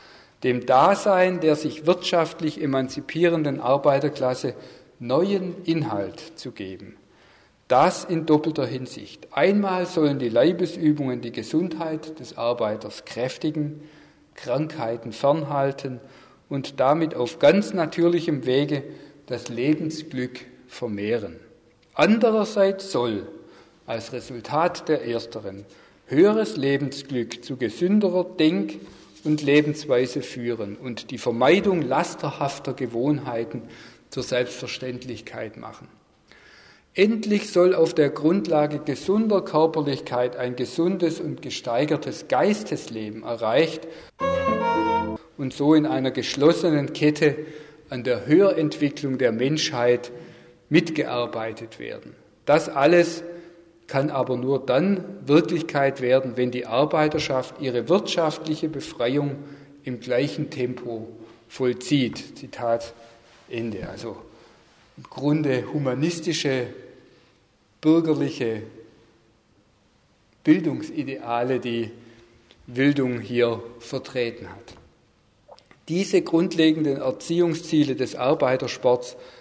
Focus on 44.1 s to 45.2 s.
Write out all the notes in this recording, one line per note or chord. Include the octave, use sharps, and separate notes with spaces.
F2 C#5
A3
A#4
E4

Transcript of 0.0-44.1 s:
dem Dasein der sich wirtschaftlich emanzipierenden Arbeiterklasse neuen Inhalt zu geben. Das in doppelter Hinsicht. Einmal sollen die Leibesübungen die Gesundheit des Arbeiters kräftigen, Krankheiten fernhalten und damit auf ganz natürlichem Wege das Lebensglück vermehren. Andererseits soll als Resultat der ersteren höheres Lebensglück zu gesünderer Denk- und Lebensweise führen und die Vermeidung lasterhafter Gewohnheiten zur Selbstverständlichkeit machen. Endlich soll auf der Grundlage gesunder Körperlichkeit ein gesundes und gesteigertes Geistesleben erreicht